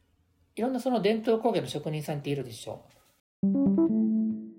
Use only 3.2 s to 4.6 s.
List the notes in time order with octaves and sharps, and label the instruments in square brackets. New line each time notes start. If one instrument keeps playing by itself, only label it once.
[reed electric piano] G3
C#4
G3
E4
A3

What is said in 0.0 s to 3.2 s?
いろんなその伝統工芸の職人さんっているでしょ？